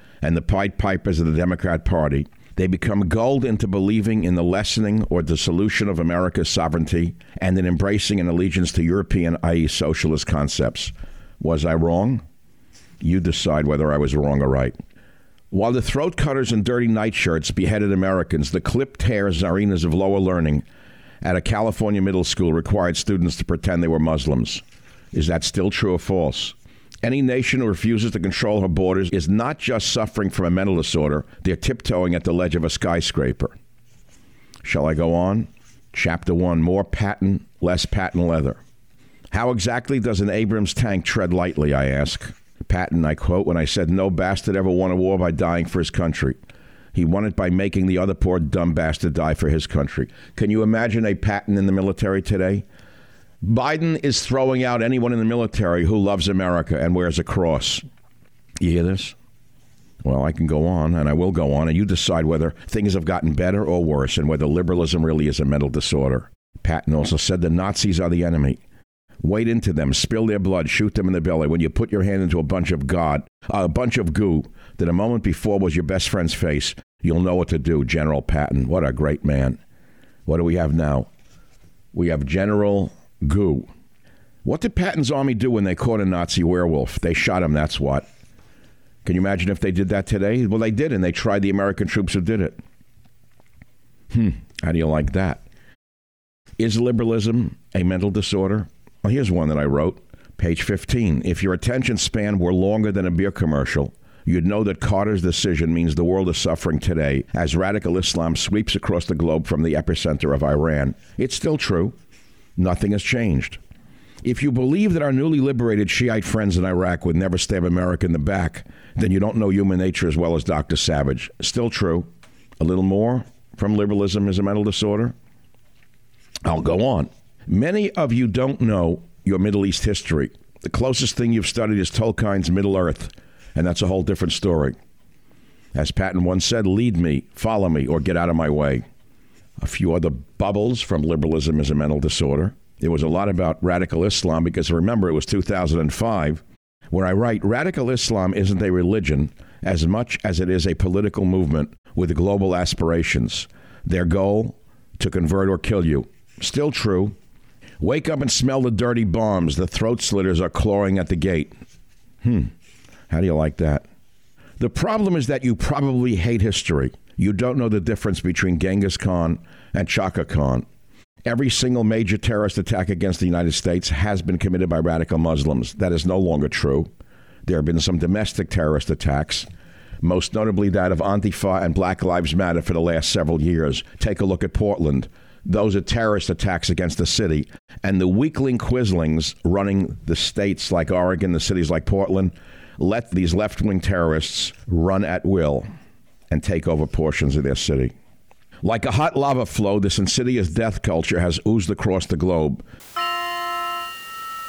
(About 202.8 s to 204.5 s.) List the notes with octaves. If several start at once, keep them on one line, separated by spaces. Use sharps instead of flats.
F4 E6 A#6 F7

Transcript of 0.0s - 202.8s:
and the Pied Pipers of the Democrat Party, they become gulled into believing in the lessening or dissolution of America's sovereignty and in embracing an allegiance to European, i.e., socialist concepts. Was I wrong? You decide whether I was wrong or right. While the throat cutters and dirty nightshirts beheaded Americans, the clipped hair czarinas of lower learning at a California middle school required students to pretend they were Muslims. Is that still true or false? Any nation who refuses to control her borders is not just suffering from a mental disorder, they're tiptoeing at the ledge of a skyscraper. Shall I go on? Chapter 1 More patent, less patent leather. How exactly does an Abrams tank tread lightly, I ask? Patton, I quote, when I said, No bastard ever won a war by dying for his country. He won it by making the other poor dumb bastard die for his country. Can you imagine a Patton in the military today? Biden is throwing out anyone in the military who loves America and wears a cross. You hear this? Well, I can go on, and I will go on, and you decide whether things have gotten better or worse, and whether liberalism really is a mental disorder. Patton also said the Nazis are the enemy. Wade into them, spill their blood, shoot them in the belly. When you put your hand into a bunch of God, uh, a bunch of goo that a moment before was your best friend's face, you'll know what to do. General Patton, what a great man. What do we have now? We have General Goo. What did Patton's army do when they caught a Nazi werewolf? They shot him. That's what. Can you imagine if they did that today? Well, they did, and they tried the American troops who did it. Hmm. How do you like that? Is liberalism a mental disorder? Well, here's one that I wrote, page 15. If your attention span were longer than a beer commercial, you'd know that Carter's decision means the world is suffering today as radical Islam sweeps across the globe from the epicenter of Iran. It's still true. Nothing has changed. If you believe that our newly liberated Shiite friends in Iraq would never stab America in the back, then you don't know human nature as well as Dr. Savage. Still true. A little more from liberalism is a mental disorder. I'll go on. Many of you don't know your Middle East history. The closest thing you've studied is Tolkien's Middle Earth, and that's a whole different story. As Patton once said, lead me, follow me, or get out of my way. A few other bubbles from liberalism is a mental disorder. It was a lot about radical Islam because remember, it was 2005 where I write Radical Islam isn't a religion as much as it is a political movement with global aspirations. Their goal to convert or kill you. Still true, Wake up and smell the dirty bombs. The throat slitters are clawing at the gate. Hmm. How do you like that? The problem is that you probably hate history. You don't know the difference between Genghis Khan and Chaka Khan. Every single major terrorist attack against the United States has been committed by radical Muslims. That is no longer true. There have been some domestic terrorist attacks, most notably that of Antifa and Black Lives Matter for the last several years. Take a look at Portland those are terrorist attacks against the city. And the weakling Quislings running the states like Oregon, the cities like Portland, let these left wing terrorists run at will and take over portions of their city. Like a hot lava flow, this insidious death culture has oozed across the globe,